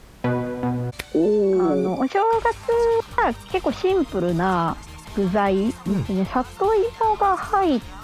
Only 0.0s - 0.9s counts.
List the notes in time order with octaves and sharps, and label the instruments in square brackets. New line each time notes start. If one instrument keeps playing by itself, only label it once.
[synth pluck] B2 B4
B2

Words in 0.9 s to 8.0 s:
あの、お正月は結構シンプルな具材ですね、里芋が入っ